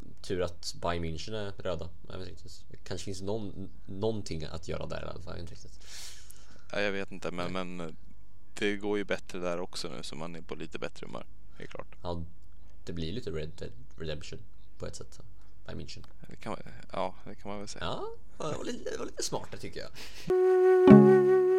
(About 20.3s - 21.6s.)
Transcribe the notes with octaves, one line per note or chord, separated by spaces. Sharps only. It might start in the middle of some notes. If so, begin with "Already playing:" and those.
Already playing: F#4
C#3 G#3 C#4